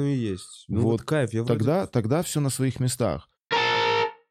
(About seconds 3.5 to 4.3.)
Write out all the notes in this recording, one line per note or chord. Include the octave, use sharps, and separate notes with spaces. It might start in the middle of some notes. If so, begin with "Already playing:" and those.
A#4 A5